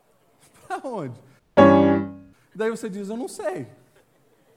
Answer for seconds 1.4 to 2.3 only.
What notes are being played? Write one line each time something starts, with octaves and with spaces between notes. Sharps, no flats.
G2 E3 G3 C#4 C#5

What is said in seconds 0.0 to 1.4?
Para onde?